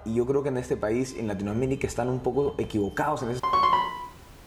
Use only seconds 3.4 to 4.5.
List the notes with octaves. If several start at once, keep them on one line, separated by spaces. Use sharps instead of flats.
C6
C#6
C6
B5